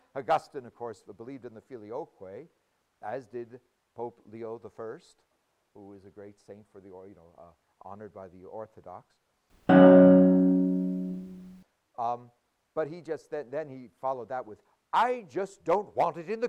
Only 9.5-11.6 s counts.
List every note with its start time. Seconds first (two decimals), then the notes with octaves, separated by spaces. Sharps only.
9.69 F#3 C#4 D#4 F#5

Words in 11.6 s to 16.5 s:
Um, but he just then, then he followed that with, I just don't want it in the